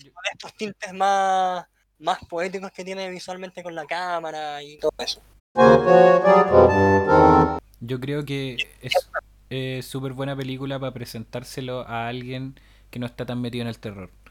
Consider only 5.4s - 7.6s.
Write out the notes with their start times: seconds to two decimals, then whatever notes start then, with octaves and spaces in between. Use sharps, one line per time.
5.58 D#2 C#3 A#3 F#4 C5 G#5
5.86 F3 F#4 C#5
6.24 F#3 G3 G#4 D5
6.50 F2 B2 F3 G3 G#3
6.68 G2 A5
7.07 E2 D#3 C4 A4 A#4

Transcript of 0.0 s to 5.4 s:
estos tintes más, más poéticos que tiene visualmente con la cámara y todo eso.